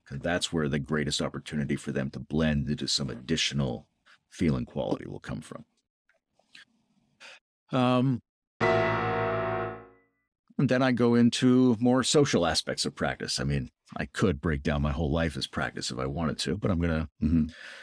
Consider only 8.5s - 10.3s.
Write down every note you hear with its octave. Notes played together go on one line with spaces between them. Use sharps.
A1 A#2 F#4 A#4 E5 B6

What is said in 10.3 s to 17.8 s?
and then I go into more social aspects of practice. I mean, I could break down my whole life as practice if I wanted to, but I'm going to Mhm.